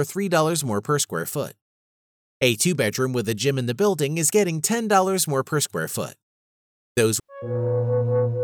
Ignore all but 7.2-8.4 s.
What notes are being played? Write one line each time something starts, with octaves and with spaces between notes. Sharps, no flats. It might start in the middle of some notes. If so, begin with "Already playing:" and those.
C#5
A#2 B4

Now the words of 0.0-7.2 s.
$3 more per square foot. A two bedroom with a gym in the building is getting $10 more per square foot. Those